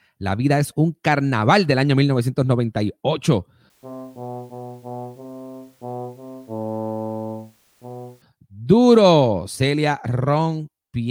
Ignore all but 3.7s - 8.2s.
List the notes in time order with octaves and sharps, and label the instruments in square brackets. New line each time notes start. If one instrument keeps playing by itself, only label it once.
[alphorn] C3
B2
B2
B2
C3
B2
C3
A2
B2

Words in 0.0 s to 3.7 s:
La vida es un carnaval del año 1998.